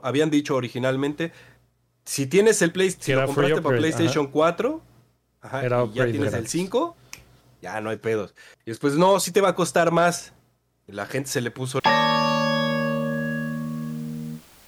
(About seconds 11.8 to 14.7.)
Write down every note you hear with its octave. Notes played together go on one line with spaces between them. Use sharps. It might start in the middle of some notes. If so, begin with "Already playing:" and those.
D#2 C#5 D5 A5 A#6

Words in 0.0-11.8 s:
Habían dicho originalmente, si tienes el Play, si lo compraste para PlayStation 4, ajá, Era y ya tienes el gratis. 5, ya no hay pedos. Y después, no, sí te va a costar más. Y la gente se le puso